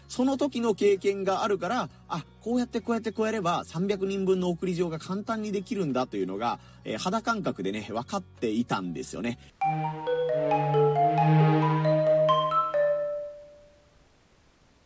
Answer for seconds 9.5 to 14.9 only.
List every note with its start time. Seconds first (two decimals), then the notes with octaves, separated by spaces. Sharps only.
9.61 D#3 G5
9.84 A#5
10.07 B4
10.29 D3 D#5
10.51 G#5
10.74 A4
10.96 D#3 F5
11.18 G#5
11.40 G#4
11.62 B5
11.85 D#5
12.07 D#5
12.29 C6
12.51 E6
12.74 D5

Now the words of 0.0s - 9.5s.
その時の経験があるから、あ、こうやってこうやってこうやれば300人分の送り状が簡単にできるんだというのが、え、肌感覚でね、分かっていたんですよね。